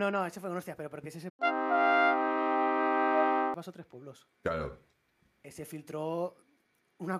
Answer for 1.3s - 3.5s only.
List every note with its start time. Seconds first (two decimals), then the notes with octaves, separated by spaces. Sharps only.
1.41 C4 D#4 G4 F5
1.69 F5
3.12 D#5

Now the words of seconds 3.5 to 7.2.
pasó tres pueblos. Claro. Ese filtró una